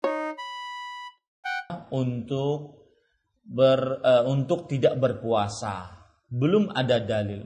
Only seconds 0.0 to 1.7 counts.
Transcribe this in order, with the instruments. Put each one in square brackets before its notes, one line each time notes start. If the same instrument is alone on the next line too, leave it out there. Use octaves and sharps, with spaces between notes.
[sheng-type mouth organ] D#4 [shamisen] C#5
[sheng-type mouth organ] B5
F#5 G5